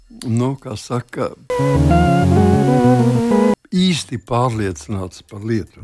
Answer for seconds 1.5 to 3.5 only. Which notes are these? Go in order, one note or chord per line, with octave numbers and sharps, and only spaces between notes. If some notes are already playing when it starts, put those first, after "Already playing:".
Already playing: B4
C#3
D#2
F3 F5
C#3
F#2
F4
G#3 F#4
C#3
B3
B2
A#3
A#3
G#3 B4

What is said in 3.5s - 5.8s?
īsti pārliecināts par lietu.